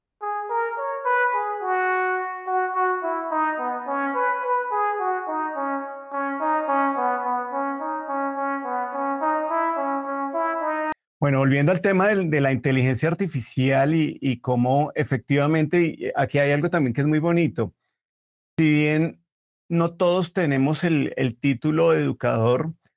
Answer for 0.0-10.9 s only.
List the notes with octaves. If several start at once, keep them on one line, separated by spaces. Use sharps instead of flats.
G#4
A#4
C#5
B4
G#4
F#4
F#4
F#4
E4
D#4
B3
C#4
B4
B4
G#4
F#4
D#4
C#4
C#4
D#4
C#4
B3
B3
C#4
D#4
C#4
C#4
B3
C#4
D#4
E4
C#4
C#4
E4
D#4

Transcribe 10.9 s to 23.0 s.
Bueno, volviendo al tema de, la inteligencia artificial y, cómo efectivamente, aquí hay algo también que es muy bonito. Si bien no todos tenemos el, título de educador,